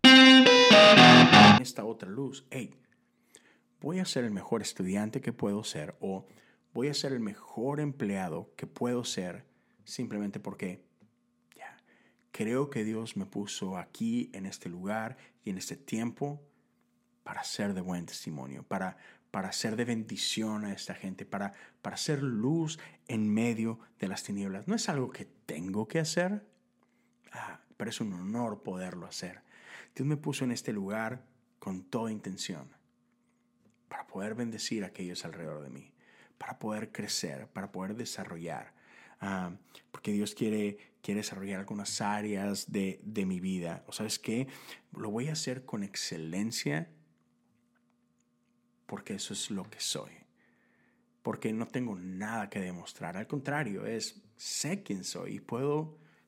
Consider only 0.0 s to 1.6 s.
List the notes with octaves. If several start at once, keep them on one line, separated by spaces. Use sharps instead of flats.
C4
B4
A3 D#5
E2 B2
D2 G#2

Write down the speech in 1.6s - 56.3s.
esta otra luz. Hey, voy a ser el mejor estudiante que puedo ser o voy a ser el mejor empleado que puedo ser simplemente porque creo que Dios me puso aquí en este lugar y en este tiempo para ser de buen testimonio, para, para ser de bendición a esta gente, para, para ser luz en medio de las tinieblas. No es algo que tengo que hacer, ah, pero es un honor poderlo hacer. Dios me puso en este lugar con toda intención para poder bendecir a aquellos alrededor de mí, para poder crecer, para poder desarrollar. Ah, porque Dios quiere, quiere desarrollar algunas áreas de, de mi vida. ¿O sabes qué? Lo voy a hacer con excelencia porque eso es lo que soy. Porque no tengo nada que demostrar. Al contrario, es sé quién soy y puedo,